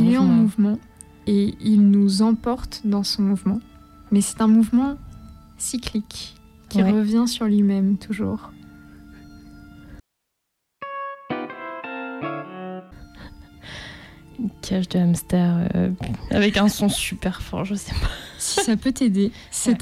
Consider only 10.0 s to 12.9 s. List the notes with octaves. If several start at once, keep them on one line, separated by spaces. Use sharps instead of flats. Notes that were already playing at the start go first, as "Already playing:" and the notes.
C#5
B3 D#4 F4 G4 B4
E4 C5
C4 A#4 F5 A5
D3 E4 C#5 F5
F#3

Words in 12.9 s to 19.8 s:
Une cage de hamster euh, avec un son super fort, je sais pas. Si ça peut t'aider, c'est